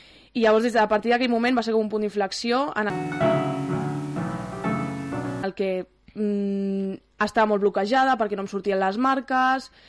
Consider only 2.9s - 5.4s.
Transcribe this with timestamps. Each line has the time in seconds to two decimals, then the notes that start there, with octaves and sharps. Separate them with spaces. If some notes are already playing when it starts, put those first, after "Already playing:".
Already playing: E2 D3 F#3 F#4 F#5
3.12 F#5
3.20 D2 C#3 F#3 E4 E5
3.68 D2 D3 F#3
4.16 B1 A2 E3
4.52 G4
4.64 F#2 C#3 E3 A3 A4
5.12 B1 B2 F#3 D4
5.25 C#4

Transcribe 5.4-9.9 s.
el que mm, estava molt bloquejada perquè no em sortien les marques,